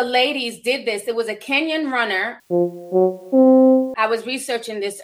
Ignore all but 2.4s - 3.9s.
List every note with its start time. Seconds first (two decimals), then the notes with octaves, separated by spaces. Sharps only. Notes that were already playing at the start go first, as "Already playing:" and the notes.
2.51 F3
2.92 F#3
3.33 C4